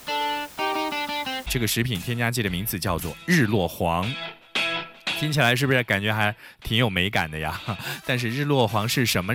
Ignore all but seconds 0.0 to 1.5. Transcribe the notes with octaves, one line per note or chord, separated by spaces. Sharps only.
D4 A4
D#4 G4
D#4
D4
D4
C4